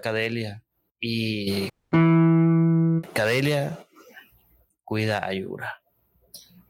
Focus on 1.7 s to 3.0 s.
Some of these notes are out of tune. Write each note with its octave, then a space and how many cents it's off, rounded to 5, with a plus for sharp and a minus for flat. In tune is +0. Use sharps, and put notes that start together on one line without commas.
E3 -5